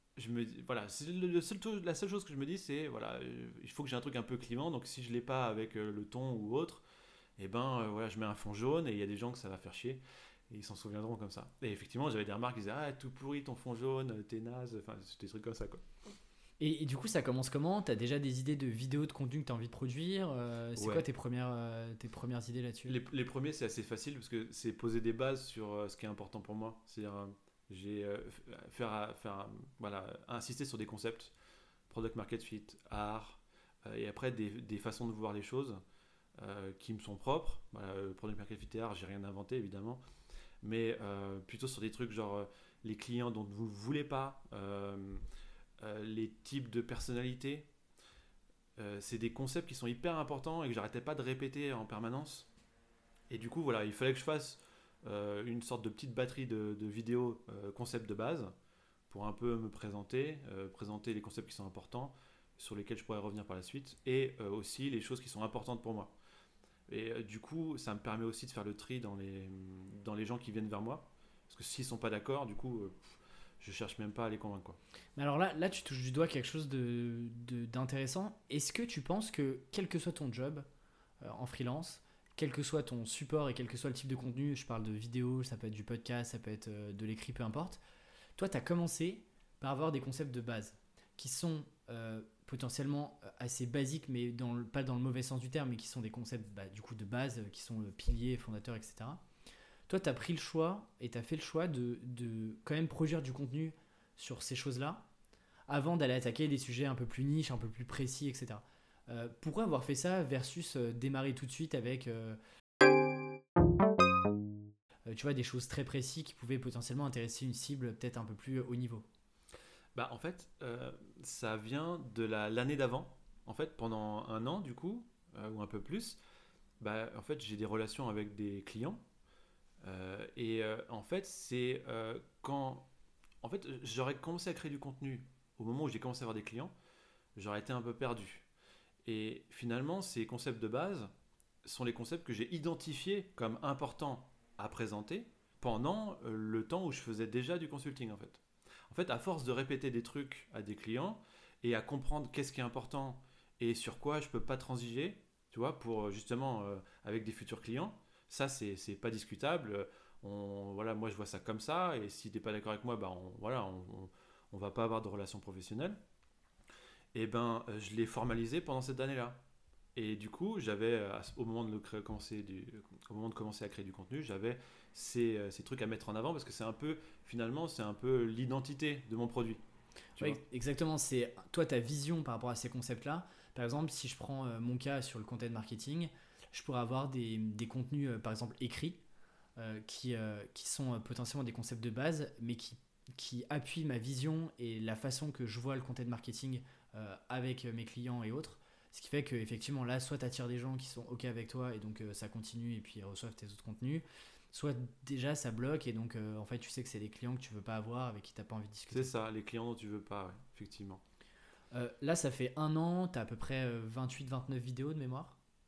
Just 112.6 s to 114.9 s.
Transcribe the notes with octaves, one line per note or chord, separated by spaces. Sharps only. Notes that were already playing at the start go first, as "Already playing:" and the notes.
D3 C4 G4 C5 G#5 D7
A#1 E2 D#3 F3
G3 A3
F#2 C5 D#6
G#2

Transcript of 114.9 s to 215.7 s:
tu vois, des choses très précises qui pouvaient potentiellement intéresser une cible peut-être un peu plus haut niveau? Bah, en fait, ça vient de la- l'année d'avant. En fait, pendant un an, du coup, ou un peu plus, bah, en fait, j'ai des relations avec des clients. Et en fait, c'est quand. En fait, j'aurais commencé à créer du contenu au moment où j'ai commencé à avoir des clients, j'aurais été un peu perdu. Et finalement, ces concepts de base sont les concepts que j'ai identifiés comme importants à présenter pendant euh, le temps où je faisais déjà du consulting, en fait. En fait, à force de répéter des trucs à des clients et à comprendre qu'est-ce qui est important et sur quoi je peux pas transiger, tu vois, pour euh, justement euh, avec des futurs clients, ça c'est c'est pas discutable. On, voilà, moi je vois ça comme ça et si t'es pas d'accord avec moi, bah on, voilà, on, on, on va pas avoir de relation professionnelle. Et ben, euh, je l'ai formalisé pendant cette année-là. Et du coup, j'avais, euh, au moment de, le commencer du, au moment de commencer à créer du contenu, j'avais ces, euh, ces trucs à mettre en avant parce que c'est un peu, finalement, c'est un peu l'identité de mon produit. Ouais, exactement, c'est toi ta vision par rapport à ces concepts-là. Par exemple, si je prends euh, mon cas sur le content marketing, je pourrais avoir des, des contenus, par exemple, écrits, euh, qui, euh, qui sont potentiellement des concepts de base, mais qui, qui appuient ma vision et la façon que je vois le content marketing euh, avec mes clients et autres. Ce qui fait que effectivement là, soit tu attires des gens qui sont OK avec toi et donc euh, ça continue et puis ils reçoivent tes autres contenus, soit déjà ça bloque et donc euh, en fait tu sais que c'est des clients que tu veux pas avoir, avec qui tu pas envie de discuter. C'est ça, les clients dont tu veux pas, ouais, effectivement. Euh, là, ça fait un an, tu as à peu près 28-29 vidéos de mémoire.